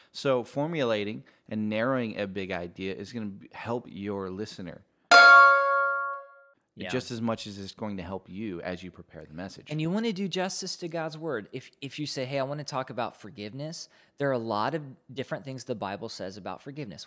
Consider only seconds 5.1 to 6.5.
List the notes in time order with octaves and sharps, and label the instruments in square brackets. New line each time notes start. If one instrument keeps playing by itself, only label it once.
[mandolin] C#5 F5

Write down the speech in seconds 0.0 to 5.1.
So, formulating and narrowing a big idea is going to help your listener